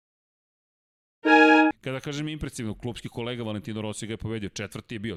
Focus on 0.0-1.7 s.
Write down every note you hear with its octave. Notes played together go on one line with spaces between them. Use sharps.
D#4 A#4 G#5